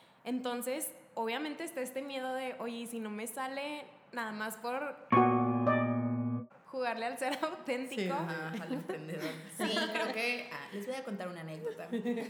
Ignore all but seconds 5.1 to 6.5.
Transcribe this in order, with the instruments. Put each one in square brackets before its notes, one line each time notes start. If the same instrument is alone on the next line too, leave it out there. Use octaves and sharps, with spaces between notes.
[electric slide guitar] A#2 B3 [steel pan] F#4 C#6
[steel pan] D5 D#5